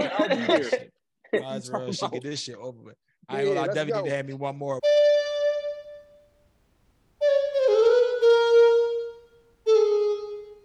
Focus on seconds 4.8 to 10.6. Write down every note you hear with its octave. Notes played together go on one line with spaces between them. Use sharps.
D5
D5
C#5
C#5
C5
G#4
A4
A#4
B4
A#4
A4
G#4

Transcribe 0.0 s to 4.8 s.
I'll be there. Might as well should get this shit over with. I ain't yeah, gonna, I definitely need to have me one more.